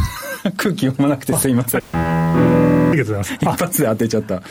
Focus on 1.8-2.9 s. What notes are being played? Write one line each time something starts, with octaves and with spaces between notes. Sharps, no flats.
E2
B2 F#3 B3 D4